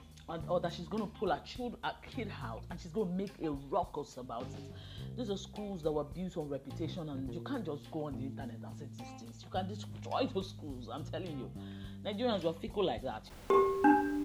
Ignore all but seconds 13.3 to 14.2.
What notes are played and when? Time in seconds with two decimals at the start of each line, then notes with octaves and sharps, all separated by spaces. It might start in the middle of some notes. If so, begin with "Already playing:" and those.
13.50 G4
13.84 D4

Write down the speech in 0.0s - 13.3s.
and, or that she's going to pull a, child, a kid out and she's going to make a ruckus about it. These are schools that were built on reputation, and you can't just go on the internet and say these things. You can destroy those schools. I'm telling you, Nigerians were fickle like that.